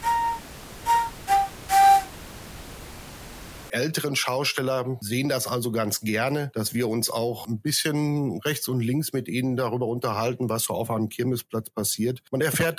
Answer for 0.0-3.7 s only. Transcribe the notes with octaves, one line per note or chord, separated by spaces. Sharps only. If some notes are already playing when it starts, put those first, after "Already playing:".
A#5
A#5
G5
G5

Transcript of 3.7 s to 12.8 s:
älteren Schausteller sehen das also ganz gerne, dass wir uns auch ein bisschen rechts und links mit ihnen darüber unterhalten, was so auf einem Kirmesplatz passiert. Man erfährt